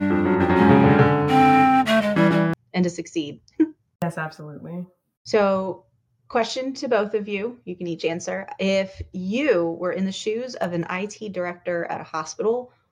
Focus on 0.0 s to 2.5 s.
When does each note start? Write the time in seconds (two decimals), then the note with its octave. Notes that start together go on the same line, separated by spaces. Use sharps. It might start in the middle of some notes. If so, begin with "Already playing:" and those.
Already playing: G2 D4
0.10 F2
0.25 F#2
0.40 F2 D4
0.49 F#2
0.55 G#2 C#4
0.69 C#3
0.84 D3
0.99 D3
1.27 C4
1.86 A3
2.01 G#3
2.16 E3 G3
2.31 E3 G3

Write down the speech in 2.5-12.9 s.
and to succeed. yes, absolutely. So, question to both of you, you can each answer. If you were in the shoes of an IT director at a hospital,